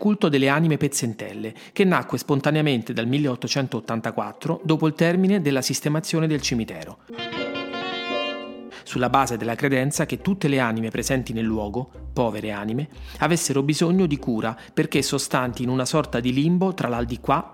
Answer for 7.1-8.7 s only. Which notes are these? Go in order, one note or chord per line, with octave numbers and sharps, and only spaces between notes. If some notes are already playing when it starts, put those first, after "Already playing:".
Already playing: A#3
F4
E4
C#4 F4 F#4 B4 D5
F4
A#3 F4
F#4
F4
C#4 F#4 B4 D5
A#3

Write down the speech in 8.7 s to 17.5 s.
sulla base della credenza che tutte le anime presenti nel luogo, povere anime, avessero bisogno di cura perché sostanti in una sorta di limbo tra l'aldilà